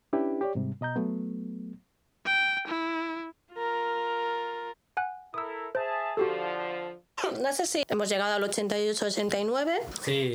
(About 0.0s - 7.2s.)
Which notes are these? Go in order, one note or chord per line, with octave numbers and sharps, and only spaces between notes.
C#4 D4 E4 G4 B4
G4 C#5 D5
G#2 C3 G3
B2 D#5 A#5 G6
F#3 A3 B3
G5
E4
F4 A#4
F#5 G#5 F#6
E4 A4 A#4 D#6 E6
G#4 C5 E5 A5
D3 F3 F#4 G4 A4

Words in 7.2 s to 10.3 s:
No sé si hemos llegado al 88-89. Sí.